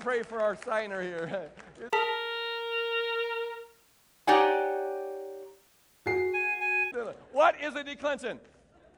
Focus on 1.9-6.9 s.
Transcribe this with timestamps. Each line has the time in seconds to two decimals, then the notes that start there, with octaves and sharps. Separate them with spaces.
1.93 G#4 A#4 A5 B6
4.27 D#4 G4 C#5 D5 F#5 G#5
6.06 F#4 G#4 C7
6.34 G#5
6.60 G#5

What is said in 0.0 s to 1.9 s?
to pray for our signer here.